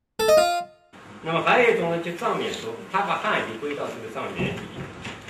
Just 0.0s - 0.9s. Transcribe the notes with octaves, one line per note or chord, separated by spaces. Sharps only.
A4
D#5
F4